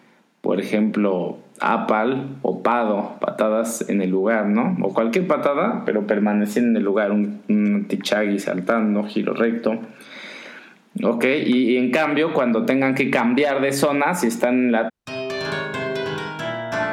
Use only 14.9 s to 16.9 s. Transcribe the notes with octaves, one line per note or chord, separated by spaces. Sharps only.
C3 D#5
D5
D#3 G#3
C#5
C3 C5
B4
D#3 G#3
A#4
A#2 E4
F3 A3 D4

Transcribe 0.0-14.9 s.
Por ejemplo, apal o pado, patadas en el lugar, ¿no? O cualquier patada, pero permaneciendo en el lugar, un, un tichagui saltando, giro recto. Ok, y, y, en cambio, cuando tengan que cambiar de zona, si están en la